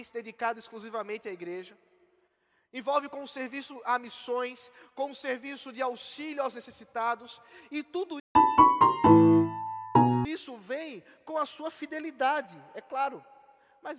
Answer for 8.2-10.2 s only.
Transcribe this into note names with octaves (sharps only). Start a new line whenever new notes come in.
A5 B5
B5 C#6
A#5 C6
A2 E3 A5 B5
B2 G#5 A#5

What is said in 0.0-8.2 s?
se dedicado exclusivamente à igreja envolve com o serviço a missões, com o serviço de auxílio aos necessitados, e tudo